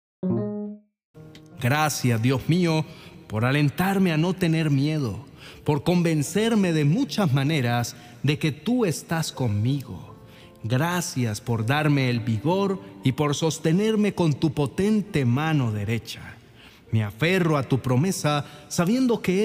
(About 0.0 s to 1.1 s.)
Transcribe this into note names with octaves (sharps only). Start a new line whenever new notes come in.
F#3
A#2
G#3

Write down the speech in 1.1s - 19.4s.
Gracias, Dios mío, por alentarme a no tener miedo, por convencerme de muchas maneras de que tú estás conmigo. Gracias por darme el vigor y por sostenerme con tu potente mano derecha. Me aferro a tu promesa sabiendo que